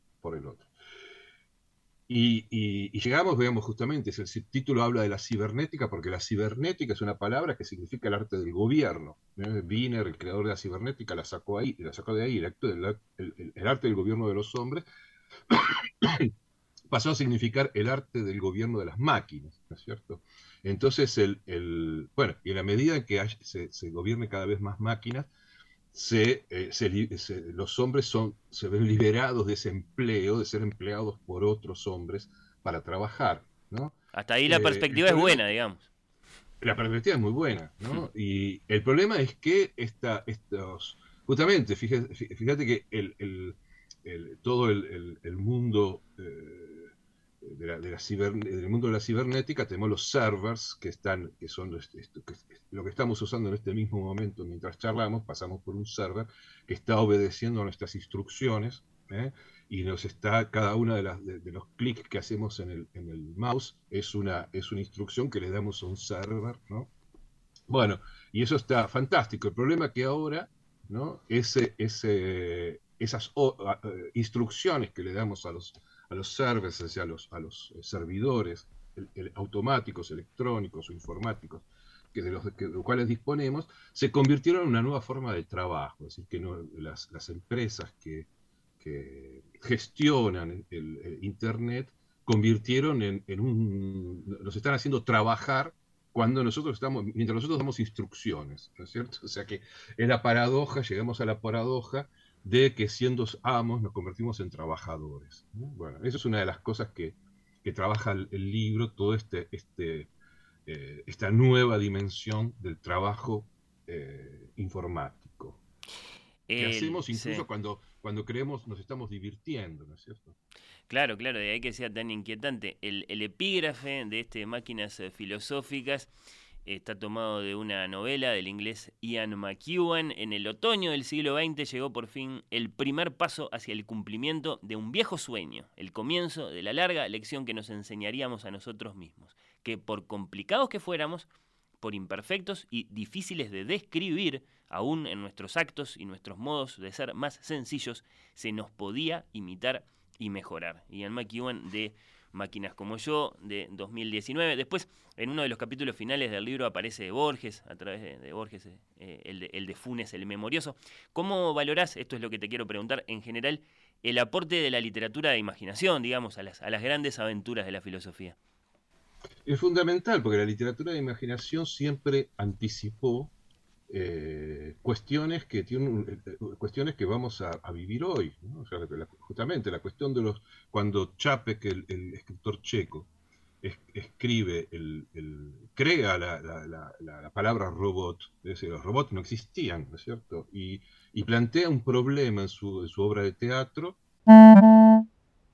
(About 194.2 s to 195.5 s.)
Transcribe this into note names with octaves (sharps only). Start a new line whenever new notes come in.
A3
G3
A3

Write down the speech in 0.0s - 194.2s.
por el otro. Y, llegamos, veamos justamente, el título habla de la cibernética, porque la cibernética es una palabra que significa el arte del gobierno. ¿eh? Wiener, el creador de la cibernética, la sacó ahí, la sacó de ahí, el, arte del gobierno de los hombres, pasó a significar el arte del gobierno de las máquinas, ¿no es cierto? Entonces, el, bueno, y en la medida en que se, se gobierne cada vez más máquinas, eh, se, los hombres son, se ven liberados de ese empleo, de ser empleados por otros hombres para trabajar. ¿no? Hasta ahí la eh, perspectiva es buena, digamos. La perspectiva es muy buena, ¿no? Y el problema es que esta, estos, justamente, fíjate, fíjate que el, el, todo el, mundo eh, de la, del mundo de la cibernética tenemos los servers que están, que son lo que estamos usando en este mismo momento mientras charlamos, pasamos por un server que está obedeciendo a nuestras instrucciones ¿eh? y nos está, cada una de, las, de, los clics que hacemos en el, en el, mouse es una, es una instrucción que le damos a un server, ¿no? Bueno, y eso está fantástico. El problema es que ahora, ¿no? Ese, ese, esas eh, instrucciones que le damos a los a los servers, a los, a los eh, servidores automáticos, electrónicos o informáticos, que de, los, cuales disponemos, se convirtieron en una nueva forma de trabajo. Es decir, que las, empresas que, gestionan el, Internet convirtieron en, en, un... nos están haciendo trabajar cuando nosotros estamos, mientras nosotros damos instrucciones, ¿no es cierto? O sea que es la paradoja, llegamos a la paradoja de que siendo amos nos convertimos en trabajadores. Bueno, eso es una de las cosas que, que trabaja el, libro todo este, este, eh, esta nueva dimensión del trabajo eh, informático. Que hacemos incluso cuando, cuando creemos nos estamos divirtiendo, ¿no es cierto? Claro, claro, de ahí que sea tan inquietante. El, el epígrafe de este Máquinas Filosóficas está tomado de una novela del inglés Ian McEwan. En el otoño del siglo XX llegó por fin el primer paso hacia el cumplimiento de un viejo sueño, el comienzo de la larga lección que nos enseñaríamos a nosotros mismos, que por complicados que fuéramos, por imperfectos y difíciles de describir, aún en nuestros actos y nuestros modos de ser más sencillos, se nos podía imitar y mejorar. Ian McEwan de Máquinas como yo, de 2019. Después, en uno de los capítulos finales del libro aparece Borges, a través de, Borges, eh, eh, el, de, Funes, el memorioso. ¿Cómo valorás, esto es lo que te quiero preguntar, en general, el aporte de la literatura de imaginación, digamos, a las, a las grandes aventuras de la filosofía? Es fundamental, porque la literatura de imaginación siempre anticipó eh, cuestiones que tienen eh, cuestiones que vamos a, vivir hoy justamente la cuestión de los cuando Chapek el, el escritor checo escribe el, crea la, palabra robot es decir, los robots no existían ¿no es cierto? Y, plantea un problema en su, su obra de teatro